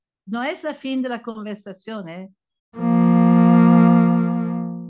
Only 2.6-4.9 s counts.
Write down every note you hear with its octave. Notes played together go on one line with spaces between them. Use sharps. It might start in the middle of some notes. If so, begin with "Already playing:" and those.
F3 A#3